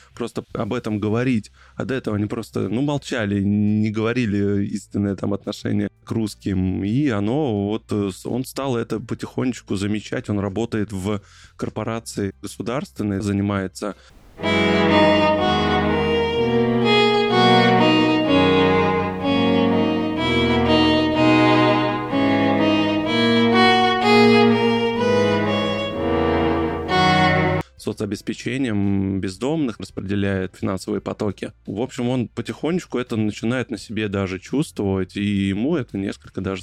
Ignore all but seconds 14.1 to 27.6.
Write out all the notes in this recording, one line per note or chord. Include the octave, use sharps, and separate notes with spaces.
F#2 E3 G#3 E4
D#4
E2 D#3 G#3 F#4
A#4
B2 A#3
G#4
B2 F#3 A#3 F#4
D#4
F#2 D#3 G#3 C#4
G#2 F#3 A#3 C#4
D#4
E2 B2 A#3 E4
D#4
B2 G#3 D#4
G#2 E3 G#3 C#4
D#4
A#2 A#3 E4
F#4
A#2 A#3 G#4
A#4
G#2 E3 G#3 B4
C#5
E2 C#3 E3 A#3
F#2 D#3 F#3 F#4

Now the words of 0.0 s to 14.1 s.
просто об этом говорить, а до этого они просто, ну, молчали, не говорили истинное там отношение к русским, и оно вот, он стал это потихонечку замечать, он работает в корпорации государственной, занимается